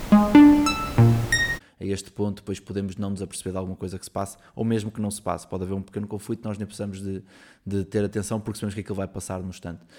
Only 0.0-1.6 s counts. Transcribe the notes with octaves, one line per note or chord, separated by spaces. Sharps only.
G#3
D4
E6
A#2
A#6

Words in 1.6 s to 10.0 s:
a, este ponto, depois podemos não nos aperceber de alguma coisa que se passe, ou mesmo que não se passe. Pode haver um pequeno conflito, nós nem precisamos de, de ter atenção porque sabemos que aquilo vai passar no instante.